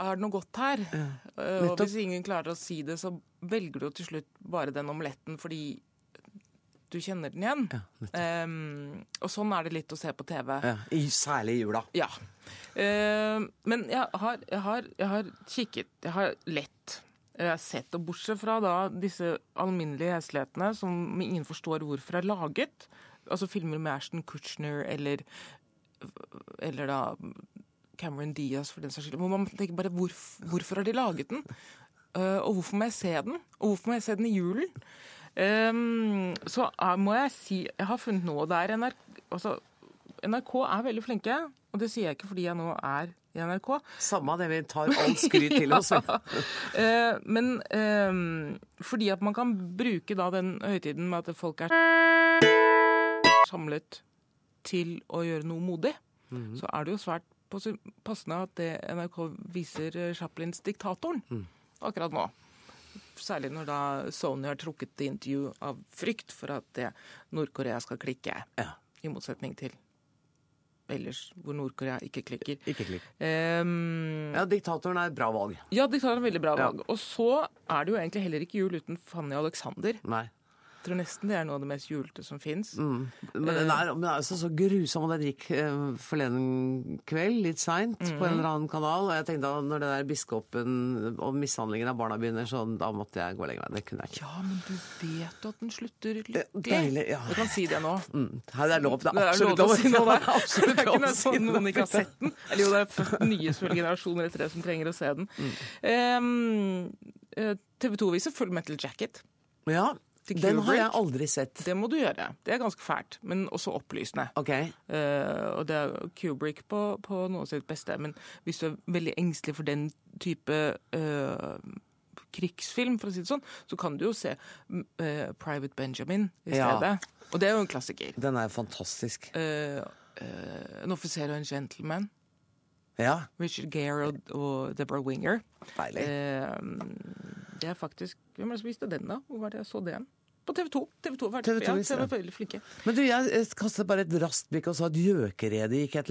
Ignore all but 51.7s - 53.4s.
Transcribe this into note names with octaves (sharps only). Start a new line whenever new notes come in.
E4
E4 A4 B4
C#5 E5 B5